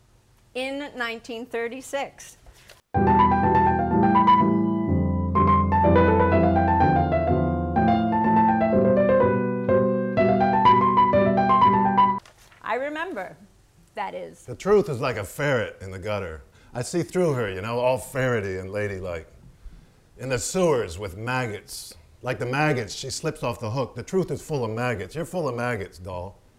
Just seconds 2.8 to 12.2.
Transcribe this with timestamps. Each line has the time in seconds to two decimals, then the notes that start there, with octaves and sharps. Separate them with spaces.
2.94 E2 B2 G3 G5
3.07 A5
3.19 B5
3.31 G5
3.43 E2 B2 G3 A5
3.55 A5
3.66 G5
3.79 F5
3.91 A2 E3 G3 A5
4.03 G5
4.15 B5
4.27 B5
4.39 A2 E3 G3
4.88 F2 D3 G3
5.35 F2 D3 G3 C6
5.47 C6
5.72 A5
5.83 F2 E3 G3 D5
5.96 B4
6.08 A4
6.20 B4
6.32 F2 E3 G3 E5
6.43 F5
6.56 G5
6.68 A5
6.80 E2 D3 F3 G5
6.96 F5
7.12 E5
7.27 E2 D3 F3 F5
7.76 A2 F3 G5
7.88 F5
8.12 A5
8.24 A2 F3 A5
8.36 A5
8.48 G5
8.61 E5
8.72 G3 C5
8.76 B2
8.85 C5
8.97 D5
9.09 C5
9.20 B2 G3 B4
9.68 B2 G3 C5
10.17 B2 G3 E5
10.29 F5
10.41 G5
10.53 A5
10.65 B2 G3 B5
10.81 C6
10.97 B5
11.13 B2 G3 D5
11.25 E5
11.37 G5
11.49 C6
11.61 B2 G3 B5
11.73 A5
11.85 G5
11.98 B5